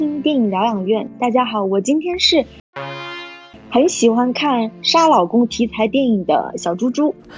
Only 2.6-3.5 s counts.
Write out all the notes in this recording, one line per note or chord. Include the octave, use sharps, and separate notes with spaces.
C#3 F4